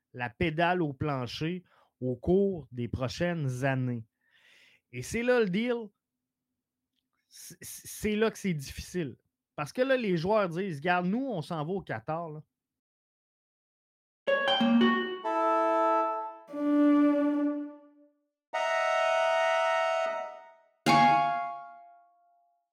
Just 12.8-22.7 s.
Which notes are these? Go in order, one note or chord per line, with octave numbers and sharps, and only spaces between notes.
C#5
G5
A#3
F#4
E4 A4
D4
D#5 E5 F#5 A#5
F5 G#5 C#6